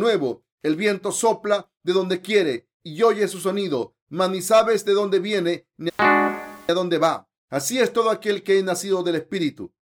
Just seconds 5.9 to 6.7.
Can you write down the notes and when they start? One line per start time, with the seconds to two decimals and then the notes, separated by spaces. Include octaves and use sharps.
5.99 G#3
6.02 F#4
6.05 D4